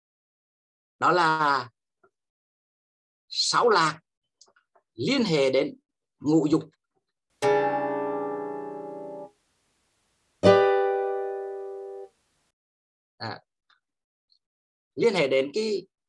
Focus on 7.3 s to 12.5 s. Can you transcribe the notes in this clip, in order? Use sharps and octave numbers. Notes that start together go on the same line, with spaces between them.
C#3 E3 G3 D4
G4 B4 D5 D#5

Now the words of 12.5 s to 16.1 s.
À, liên hệ đến cái